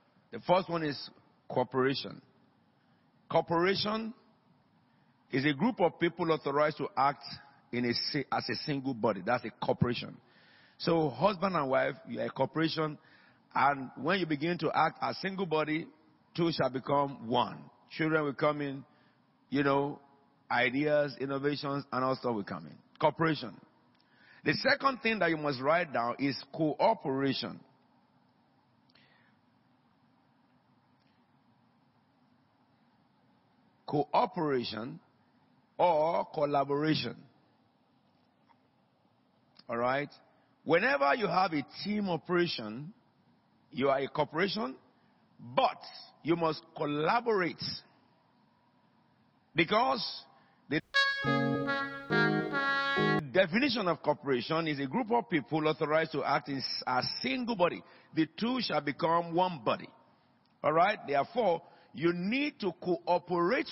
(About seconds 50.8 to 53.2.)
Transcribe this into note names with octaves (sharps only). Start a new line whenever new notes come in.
C#5
C#3 A#3 C#4 G#4
C#4
D#3 G#3 A#3 F#4
C#4
D#3 G#3 F#4